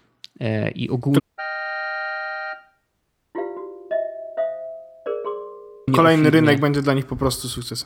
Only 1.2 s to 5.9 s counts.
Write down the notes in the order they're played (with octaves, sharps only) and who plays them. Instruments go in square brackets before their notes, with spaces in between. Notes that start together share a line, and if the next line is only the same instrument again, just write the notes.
[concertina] D#5 G5 F6
[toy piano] E4 F4 G4 B4 D5 F5
F#4
D#5 E5
C5 E5 F5 D#6
G#4 A#4 C5 D5
G#4 C6 D6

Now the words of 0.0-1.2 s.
yy, i ogólnie.